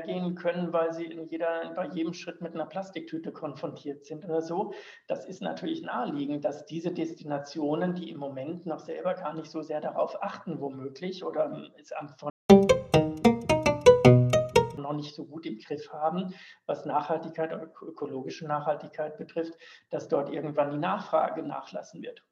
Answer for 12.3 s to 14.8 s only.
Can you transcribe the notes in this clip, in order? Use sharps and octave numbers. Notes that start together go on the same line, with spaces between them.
G3
C5
D#3
A#3
D#4
D4
B4
B2
D#5
A#4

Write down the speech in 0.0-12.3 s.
gehen können, weil sie in jeder, bei jedem Schritt mit einer Plastiktüte konfrontiert sind oder so. Das ist natürlich naheliegend, dass diese Destinationen, die im Moment noch selber gar nicht so sehr darauf achten, womöglich, oder es einfach